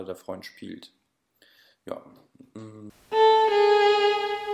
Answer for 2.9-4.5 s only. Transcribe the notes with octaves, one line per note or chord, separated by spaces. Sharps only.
A4
G#4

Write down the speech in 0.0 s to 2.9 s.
der Freund spielt? Ja,